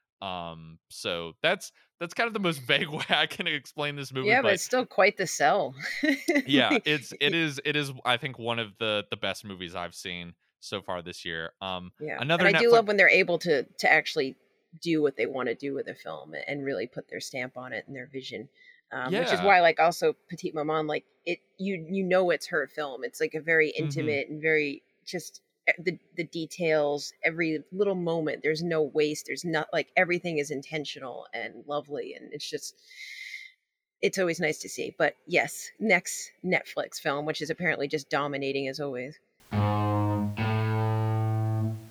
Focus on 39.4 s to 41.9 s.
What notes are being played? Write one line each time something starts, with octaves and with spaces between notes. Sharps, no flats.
G#2
A2